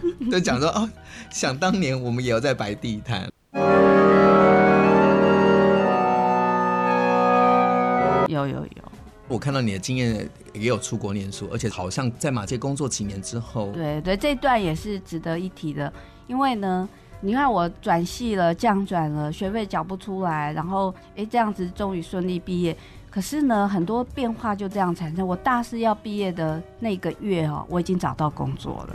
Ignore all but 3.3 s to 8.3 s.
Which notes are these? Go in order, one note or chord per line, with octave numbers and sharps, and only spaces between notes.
F#2 D#3 G3 A#3 C#4 G#5
D5
C#5
D#5
E5
F#5
G#5
A5
A#5
A#5
B2 F#3 B3 A5
G#5
G#5
G5
F#5
D#2 C#3 F#3 B3 E5